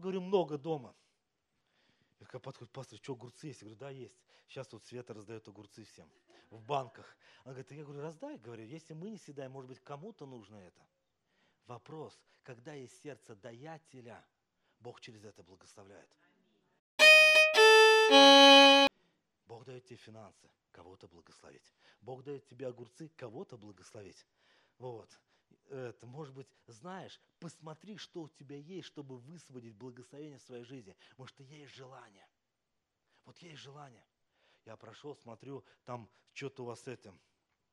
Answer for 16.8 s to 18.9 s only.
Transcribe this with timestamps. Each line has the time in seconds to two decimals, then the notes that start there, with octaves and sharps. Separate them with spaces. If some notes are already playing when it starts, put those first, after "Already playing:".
16.99 D#5
17.54 A4
18.11 C#4